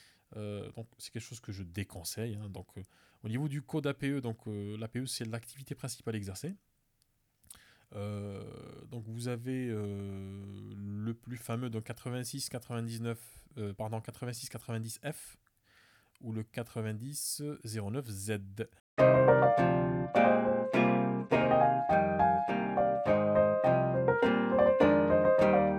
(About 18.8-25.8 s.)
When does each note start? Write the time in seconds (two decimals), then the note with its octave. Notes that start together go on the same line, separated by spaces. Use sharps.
18.98 C2 C3 D#3 C5 D#5
19.14 C5
19.28 A#4 D5
19.42 D5 F5
19.57 D2 C3 F3
20.15 A#2 G#3 C4 G4 D5 F5
20.24 C5 D#5
20.45 C5
20.73 C3 G3 A#3 F4 G#4
21.31 C3 D#3 A#3 D#4 G#4 A#4
21.41 C5
21.51 D#5 G5
21.60 F5 G#5
21.89 F2 D#3 G3 D#5 G5
22.19 F5 G#5
22.48 C2 C3 D#3 G3 A#3
22.77 D5 F5
23.05 G#2 D#3 G#3 D#4 C5 D#5
23.35 C5 D#5
23.64 C2 C3 F3 D#5 G5
23.94 C5
24.08 A#4
24.22 A#2 G3 C4 A#4
24.52 C5
24.59 D5
24.66 C5
24.80 F2 D#3 G#3 D4 A#4 D5
25.10 C5 D#5
25.24 C5 D#5
25.38 D#2 D#3 G3 C5 D#5
25.53 D5 F5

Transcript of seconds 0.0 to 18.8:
donc c'est quelque chose que je déconseille. Hein. Donc au niveau du code APE, donc l'APE c'est l'activité principale exercée. Euh, donc vous avez euh, le plus fameux dans 86 99 euh, pardon 86 90 F ou le 90 09 Z